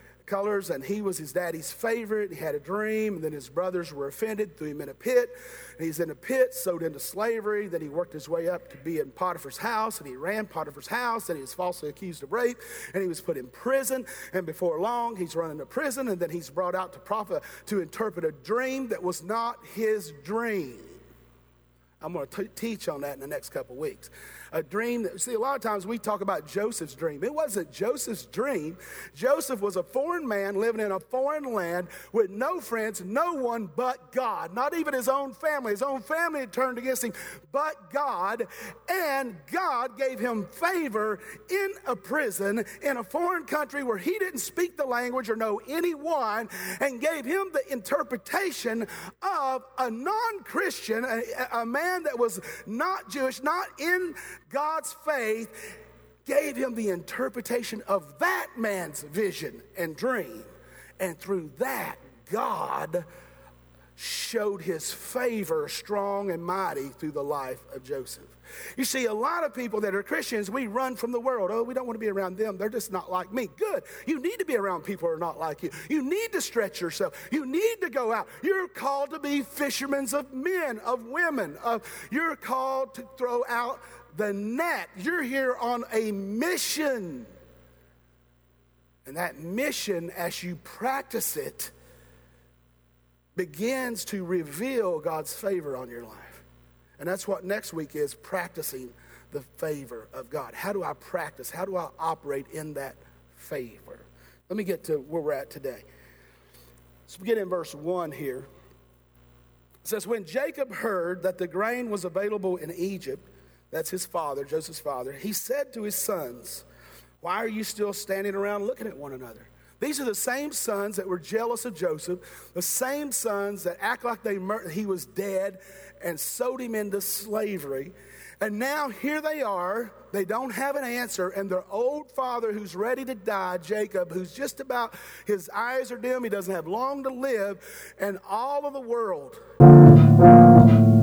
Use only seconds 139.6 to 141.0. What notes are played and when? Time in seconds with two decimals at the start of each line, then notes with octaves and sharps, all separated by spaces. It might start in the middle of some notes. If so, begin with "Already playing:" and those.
Already playing: D3 F3 A#3 F4
139.84 A2
140.19 F3 A#3
140.55 A2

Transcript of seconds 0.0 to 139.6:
colors, and he was his daddy's favorite. He had a dream, and then his brothers were offended, threw him in a pit. And he's in a pit, sold into slavery. Then he worked his way up to be in Potiphar's house, and he ran Potiphar's house, and he was falsely accused of rape, and he was put in prison. And before long, he's running to prison, and then he's brought out to prophet to interpret a dream that was not his dream. I'm going to teach on that in the next couple weeks. A dream that, see, a lot of times we talk about Joseph's dream. It wasn't Joseph's dream. Joseph was a foreign man living in a foreign land with no friends, no one but God. Not even his own family. His own family had turned against him, but God. And God gave him favor in a prison in a foreign country where he didn't speak the language or know anyone, and gave him the interpretation of a non Christian, a, a man man that was not Jewish, not in God's faith, gave him the interpretation of that man's vision and dream. And through that, God showed his favor strong and mighty through the life of Joseph. You see, a lot of people that are Christians, we run from the world. Oh, we don't want to be around them. They're just not like me. Good. You need to be around people who are not like you. You need to stretch yourself. You need to go out. You're called to be fishermen of men, of women. Of, you're called to throw out the net. You're here on a mission. And that mission, as you practice it, begins to reveal God's favor on your life. And that's what next week is practicing the favor of God. How do I practice? How do I operate in that favor? Let me get to where we're at today. Let's begin in verse 1 here. It says, When Jacob heard that the grain was available in Egypt, that's his father, Joseph's father, he said to his sons, Why are you still standing around looking at one another? These are the same sons that were jealous of Joseph, the same sons that act like they mur- he was dead and sold him into slavery. And now here they are. They don't have an answer. And their old father, who's ready to die, Jacob, who's just about, his eyes are dim, he doesn't have long to live, and all of the world